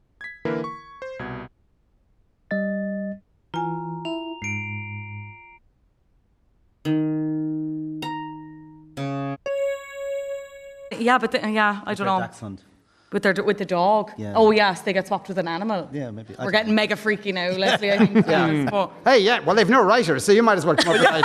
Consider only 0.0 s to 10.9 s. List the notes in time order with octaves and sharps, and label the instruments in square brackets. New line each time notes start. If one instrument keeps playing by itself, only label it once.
[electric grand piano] G#6 B6
D3 E3 A#3 E4 A#4 B4
C#6
C5
C2 B2 G#6
[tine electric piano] G3 D#5 A6
[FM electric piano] E3 [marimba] F4 G#5 [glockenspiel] A#5
[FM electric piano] E4 [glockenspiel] F7
[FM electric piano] G#2 [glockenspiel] C7 D7
[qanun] D#3
A#5
C#3
[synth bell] C#5